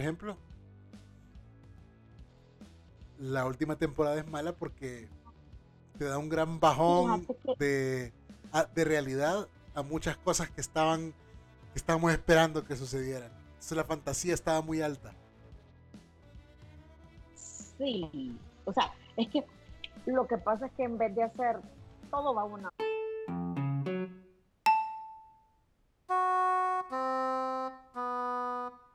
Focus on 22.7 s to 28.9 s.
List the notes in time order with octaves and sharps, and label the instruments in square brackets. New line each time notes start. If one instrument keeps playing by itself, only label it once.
[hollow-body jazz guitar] A4
F2
C#3
F#3
[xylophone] A5
[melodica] F#4
C4
B3